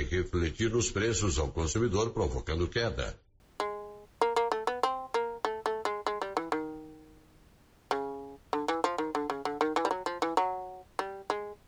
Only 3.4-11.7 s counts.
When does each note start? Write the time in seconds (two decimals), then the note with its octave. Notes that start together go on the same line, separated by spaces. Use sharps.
3.60 G#3
4.21 A#3
4.36 A#3
4.52 A3
4.67 B3
4.83 C4
5.14 A#3
5.45 A3
5.66 A3
5.85 G#3
6.06 G#3
6.22 G3
6.37 E3
6.52 D#3
7.91 C#3
8.53 D3
8.68 E3
8.84 F3
8.98 D#3
9.15 D3
9.30 C#3
9.45 D3
9.61 D#3
9.76 E3
9.85 G3
9.91 F#3
10.06 F3
10.22 E3
10.37 F#3
10.99 G3
11.30 G#3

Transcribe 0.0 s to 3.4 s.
refletir nos preços ao consumidor, provocando queda.